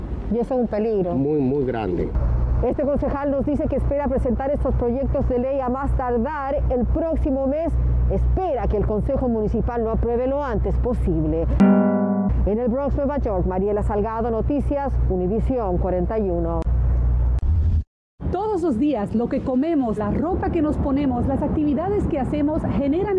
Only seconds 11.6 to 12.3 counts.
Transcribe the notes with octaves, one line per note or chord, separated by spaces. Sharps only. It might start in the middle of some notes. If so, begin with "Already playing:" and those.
Already playing: G#2 G3 B3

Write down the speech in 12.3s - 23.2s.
En el Bronx, Nueva York, Mariela Salgado, Noticias, Univisión 41. Los días lo que comemos, la ropa que nos ponemos, las actividades que hacemos generan